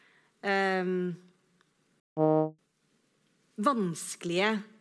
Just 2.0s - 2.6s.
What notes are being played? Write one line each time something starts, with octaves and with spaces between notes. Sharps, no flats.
D#3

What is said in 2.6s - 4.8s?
vanskelige